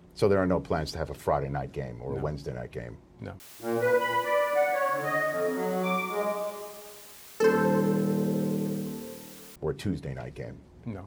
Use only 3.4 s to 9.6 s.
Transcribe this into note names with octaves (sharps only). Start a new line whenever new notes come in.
A#2
B4
B5
D5
F#5
C#5
D3
D#5
F2
F#3
D6
G#3
D#1 A4 C5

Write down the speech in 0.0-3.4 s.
So there are no plans to have a Friday night game or no. a Wednesday night game no.